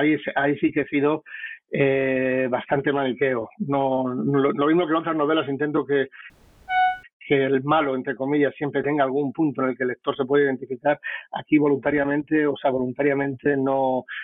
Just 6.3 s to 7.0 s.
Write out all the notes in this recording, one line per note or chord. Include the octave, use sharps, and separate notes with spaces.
F#5